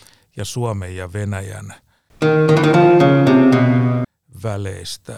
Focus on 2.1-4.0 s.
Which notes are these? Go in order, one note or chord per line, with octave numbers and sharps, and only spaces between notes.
D#3
D#3
E3
D#3
F3
C#3
C3
B2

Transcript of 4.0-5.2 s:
väleistä?